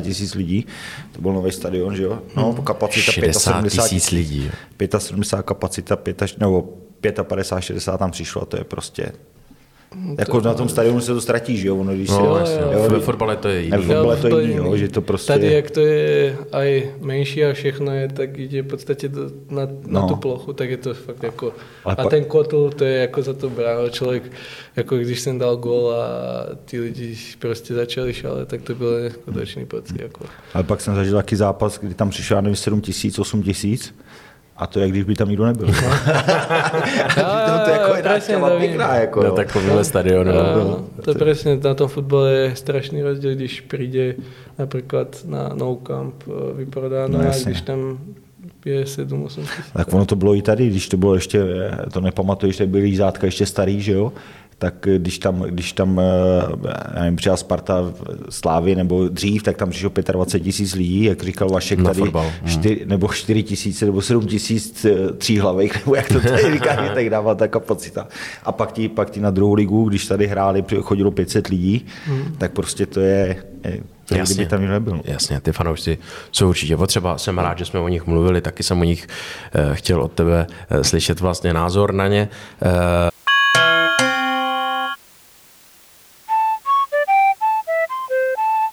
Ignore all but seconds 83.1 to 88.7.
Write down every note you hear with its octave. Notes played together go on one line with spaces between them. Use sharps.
C#6 G#6 F#7
E3 F6 G7
C4
A5
C#6
D5
G5
A5
E5
C6
C5
A5